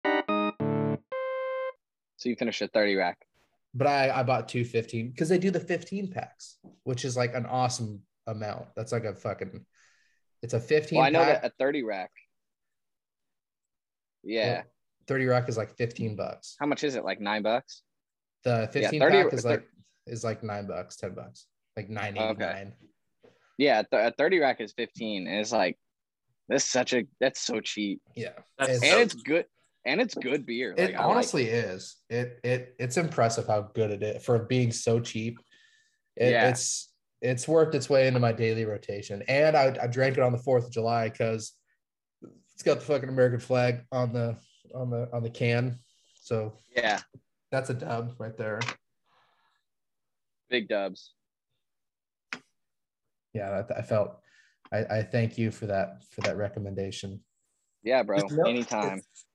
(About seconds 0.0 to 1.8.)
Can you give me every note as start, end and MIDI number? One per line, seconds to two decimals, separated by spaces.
0.05 0.20 62
0.05 0.20 63
0.05 0.20 67
0.05 0.20 78
0.05 0.20 82
0.05 0.20 83
0.29 0.49 56
0.29 0.49 63
0.29 0.49 87
0.60 0.95 45
0.60 0.95 50
1.12 1.69 72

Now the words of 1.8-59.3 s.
So you finished a 30 rack. But I, I bought two 15 because they do the 15 packs, which is like an awesome amount. That's like a fucking it's a 15 Well, I know pack. that a 30 rack. Yeah. Well, 30 rack is like 15 bucks. How much is it? Like nine bucks? The 15 30 pack is thir- like is like nine bucks, 10 bucks, like 989. Yeah, a th- a 30 rack is 15. And it's like, that's such a, that's so cheap. Yeah. That's And so- it's good. And it's good beer. Like, It I like honestly is. It it it's impressive how good it is for being so cheap. It, Yeah. It's it's worked its way into my daily rotation, and I, I drank it on the Fourth of July because it's got the fucking American flag on the on the on the can. So Yeah. that's a dub right there. Big dubs. Yeah, I, I felt. I, I thank you for that for that recommendation. Yeah, bro. Is Mil- Anytime.